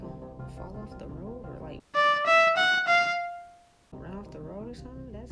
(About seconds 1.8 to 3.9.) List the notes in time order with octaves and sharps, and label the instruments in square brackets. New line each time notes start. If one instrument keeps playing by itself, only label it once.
[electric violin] D5
E5
F#5
F5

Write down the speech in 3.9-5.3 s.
run off the road or something? That's